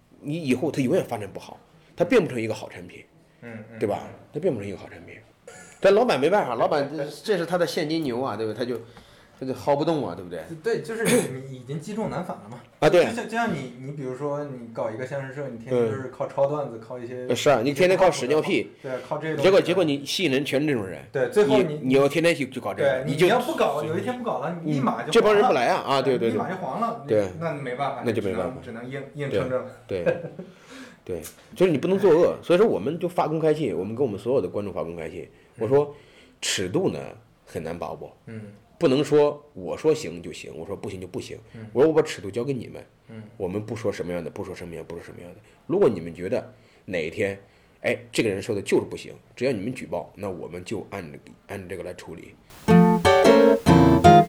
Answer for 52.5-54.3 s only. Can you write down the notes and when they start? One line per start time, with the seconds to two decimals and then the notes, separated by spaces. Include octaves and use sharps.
52.68 F3 A3
53.05 G4 A4 C#5 D5 F#5 G5
53.24 A3 A#3 C#4 A#4 C5 E5
53.66 E2 A#2 C#3 C4 E4 A4
54.04 D#3 G#3 F4 C5 F5